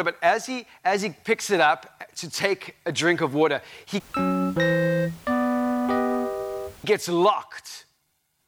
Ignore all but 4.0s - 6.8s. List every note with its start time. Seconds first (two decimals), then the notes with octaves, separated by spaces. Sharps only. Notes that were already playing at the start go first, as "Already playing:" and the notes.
4.14 F#3 C#4 E6
4.56 E3 C5 A#6
5.27 B3 D5
5.89 G4 B4 D#5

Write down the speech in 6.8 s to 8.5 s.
gets locked